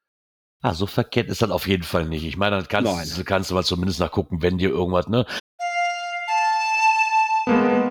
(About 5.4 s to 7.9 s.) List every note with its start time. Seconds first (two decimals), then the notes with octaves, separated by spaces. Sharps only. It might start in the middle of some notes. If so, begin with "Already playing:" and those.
5.59 F5
6.28 A5
7.47 G#3 A#3 B3